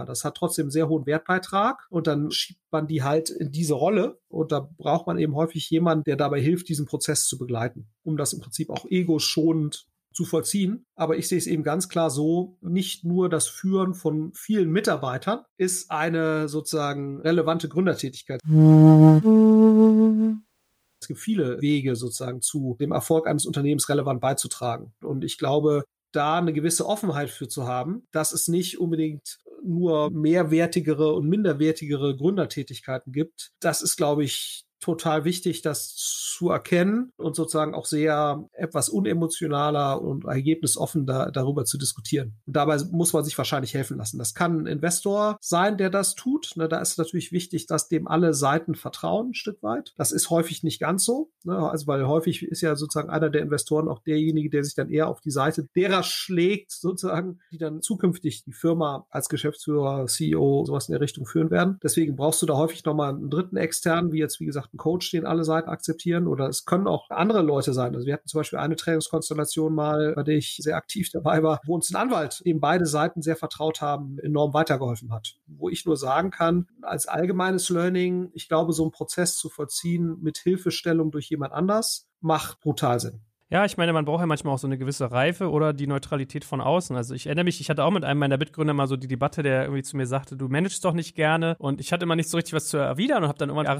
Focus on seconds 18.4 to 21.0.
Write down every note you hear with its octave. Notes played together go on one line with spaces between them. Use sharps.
D#3
A3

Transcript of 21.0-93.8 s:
Es gibt viele Wege sozusagen zu dem Erfolg eines Unternehmens relevant beizutragen. Und ich glaube, da eine gewisse Offenheit für zu haben, dass es nicht unbedingt nur mehrwertigere und minderwertigere Gründertätigkeiten gibt. Das ist, glaube ich, total wichtig, das zu erkennen und sozusagen auch sehr etwas unemotionaler und ergebnisoffen da, darüber zu diskutieren. Und dabei muss man sich wahrscheinlich helfen lassen. Das kann ein Investor sein, der das tut. Ne, da ist natürlich wichtig, dass dem alle Seiten vertrauen, ein Stück weit. Das ist häufig nicht ganz so. Ne, also weil häufig ist ja sozusagen einer der Investoren auch derjenige, der sich dann eher auf die Seite derer schlägt, sozusagen, die dann zukünftig die Firma als Geschäftsführer, CEO, sowas in der Richtung führen werden. Deswegen brauchst du da häufig nochmal einen dritten externen, wie jetzt, wie gesagt, einen Coach, den alle Seiten akzeptieren oder es können auch andere Leute sein. Also wir hatten zum Beispiel eine Trainingskonstellation mal, bei der ich sehr aktiv dabei war, wo uns ein Anwalt, dem beide Seiten sehr vertraut haben, enorm weitergeholfen hat. Wo ich nur sagen kann, als allgemeines Learning, ich glaube, so einen Prozess zu vollziehen mit Hilfestellung durch jemand anders, macht brutal Sinn. Ja, ich meine, man braucht ja manchmal auch so eine gewisse Reife oder die Neutralität von außen. Also ich erinnere mich, ich hatte auch mit einem meiner Mitgründer mal so die Debatte, der irgendwie zu mir sagte, du managst doch nicht gerne. Und ich hatte immer nicht so richtig was zu erwidern und habe dann irgendwann Jahre